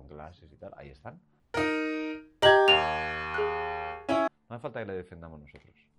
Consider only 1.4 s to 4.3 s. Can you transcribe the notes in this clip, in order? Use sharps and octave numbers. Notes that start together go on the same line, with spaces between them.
D#4 A#4
G4 D#5 A#5 G#6 F#7
D#2 F7
G#4 F#6
C#4 E4 C#5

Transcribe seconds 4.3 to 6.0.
No hace falta que le defendamos nosotros.